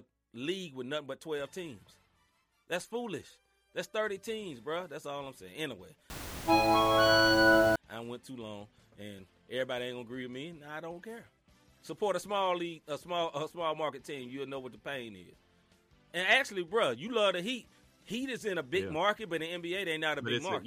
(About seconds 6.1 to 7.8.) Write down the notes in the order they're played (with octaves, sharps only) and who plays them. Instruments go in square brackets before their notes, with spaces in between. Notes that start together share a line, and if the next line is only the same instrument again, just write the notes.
[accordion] A2 E4 [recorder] G#5
[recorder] C#6
F#6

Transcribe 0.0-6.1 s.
a league with nothing but twelve teams. That's foolish. That's thirty teams, bro. That's all I'm saying. Anyway,